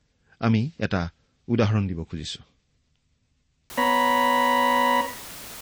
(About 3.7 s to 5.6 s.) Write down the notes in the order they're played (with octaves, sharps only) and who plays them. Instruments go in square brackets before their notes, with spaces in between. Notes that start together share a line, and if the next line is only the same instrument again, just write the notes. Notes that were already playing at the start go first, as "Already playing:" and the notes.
[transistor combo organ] B3 C#5 A#5 B5